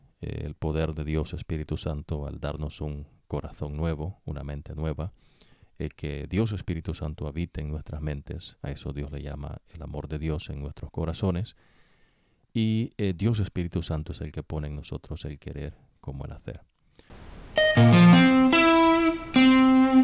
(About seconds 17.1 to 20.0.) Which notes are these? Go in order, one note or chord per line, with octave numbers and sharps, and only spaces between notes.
D#5
A#2
F3
C4
E4
C4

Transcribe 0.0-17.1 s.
el poder de Dios Espíritu Santo al darnos un corazón nuevo, una mente nueva, el que Dios Espíritu Santo habite en nuestras mentes, a eso Dios le llama el amor de Dios en nuestros corazones, y eh, Dios Espíritu Santo es el que pone en nosotros el querer como el hacer.